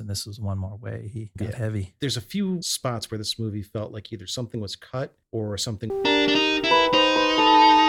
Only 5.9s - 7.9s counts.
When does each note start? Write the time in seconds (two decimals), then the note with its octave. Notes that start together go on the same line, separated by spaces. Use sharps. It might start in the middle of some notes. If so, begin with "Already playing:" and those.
Already playing: G4
6.05 D4 A#4
6.28 D4
6.35 D#4
6.64 E4
6.71 B4
6.93 D#4 C5
7.16 B4
7.38 A4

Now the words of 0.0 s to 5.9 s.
And this was one more way he got yeah. heavy. There's a few spots where this movie felt like either something was cut or something